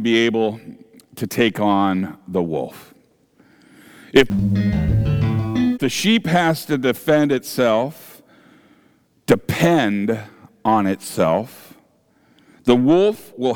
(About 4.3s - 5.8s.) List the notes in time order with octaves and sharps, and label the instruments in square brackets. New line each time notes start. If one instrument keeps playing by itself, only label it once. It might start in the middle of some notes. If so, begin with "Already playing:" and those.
Already playing: [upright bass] G2
[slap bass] G#2
G#3
D#2
[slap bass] D#2 [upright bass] A2
[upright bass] G#2 [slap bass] D3
[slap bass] A2
A2
B3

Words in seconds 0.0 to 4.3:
be able to take on the wolf. If